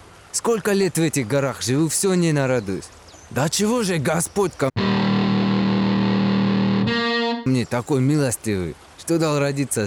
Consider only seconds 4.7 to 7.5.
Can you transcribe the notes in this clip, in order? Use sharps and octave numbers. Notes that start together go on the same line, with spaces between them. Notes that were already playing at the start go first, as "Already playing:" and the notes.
A#2 G3
A#3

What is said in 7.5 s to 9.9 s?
мне такой милостивый, что дал родиться